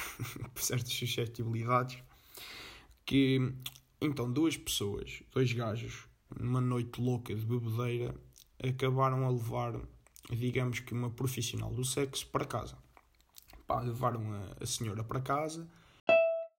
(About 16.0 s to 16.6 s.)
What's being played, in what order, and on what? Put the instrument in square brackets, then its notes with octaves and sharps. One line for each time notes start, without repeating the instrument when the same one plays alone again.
[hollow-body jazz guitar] E5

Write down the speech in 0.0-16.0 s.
certas suscetibilidades que então duas pessoas, dois gajos, numa noite louca de bebedeira, acabaram a levar, digamos que uma profissional do sexo para casa. Pá, levaram a, a senhora para casa,